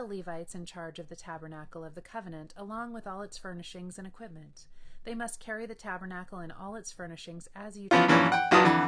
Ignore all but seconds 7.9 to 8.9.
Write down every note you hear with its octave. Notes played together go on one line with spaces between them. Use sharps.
E3 F3 B3 C#4 F4
G2 A#2 E3 F3 A#3 C#4
F#5 G5
A#1 F#3 F4 B4 A5 D#6
F2 D3 E3 F#5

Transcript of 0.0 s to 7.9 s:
Levites in charge of the tabernacle of the covenant, along with all its furnishings and equipment. They must carry the tabernacle and all its furnishings as you